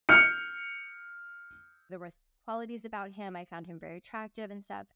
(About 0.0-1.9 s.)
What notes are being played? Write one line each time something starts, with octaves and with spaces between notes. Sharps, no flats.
F6 G6 C#7